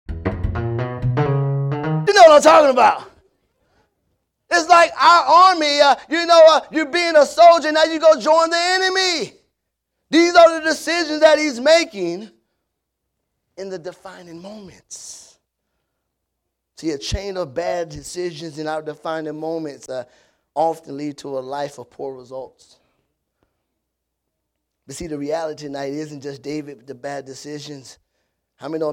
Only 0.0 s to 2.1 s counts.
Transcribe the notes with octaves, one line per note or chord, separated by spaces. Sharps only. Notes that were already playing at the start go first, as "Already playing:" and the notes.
E2
F#2
F2
A2
A#2
B2
B2
D3
C#3
D3
D#3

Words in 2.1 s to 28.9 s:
you know what I'm talking about. It's like our army, uh, you know, uh, you're being a soldier, now you go join the enemy. These are the decisions that he's making in the defining moments. See, a chain of bad decisions in our defining moments uh, often lead to a life of poor results. But see, the reality tonight isn't just David, the bad decisions. How many know